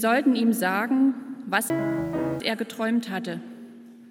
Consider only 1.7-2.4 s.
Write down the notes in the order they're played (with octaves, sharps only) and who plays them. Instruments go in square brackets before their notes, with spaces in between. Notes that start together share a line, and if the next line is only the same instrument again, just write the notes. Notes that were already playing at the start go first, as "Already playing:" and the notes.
Already playing: [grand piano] C#3 [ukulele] E4
[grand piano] E3 G#3
E2
C#3 E3 B3 D#4